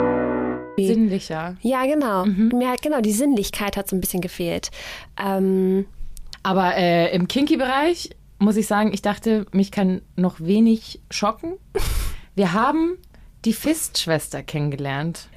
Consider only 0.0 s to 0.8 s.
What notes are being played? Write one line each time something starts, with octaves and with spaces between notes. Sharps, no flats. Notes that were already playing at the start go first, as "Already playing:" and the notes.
Already playing: B1 B2 B3 D4 B4